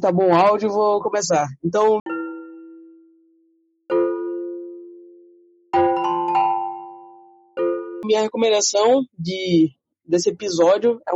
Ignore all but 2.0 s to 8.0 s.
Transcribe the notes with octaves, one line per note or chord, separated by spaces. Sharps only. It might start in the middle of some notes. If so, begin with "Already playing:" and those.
E4 B4
F4 A4 C5
F4 C5 G5 B5
B5
A5 C6
A5
G5 B5
F4 A4 C5